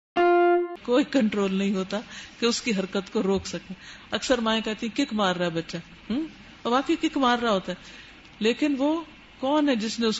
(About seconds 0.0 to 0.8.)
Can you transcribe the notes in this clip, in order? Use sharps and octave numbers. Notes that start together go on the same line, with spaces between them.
F4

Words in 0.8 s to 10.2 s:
کوئی کنٹرول نہیں ہوتا کہ اس کی حرکت کو روک سکے۔ اکثر مائیں کہتی کک مار رہا ہے بچہ۔ ہوں اور واقعی کک مار رہا ہوتا ہے۔ لیکن وہ کون ہے جس نے اس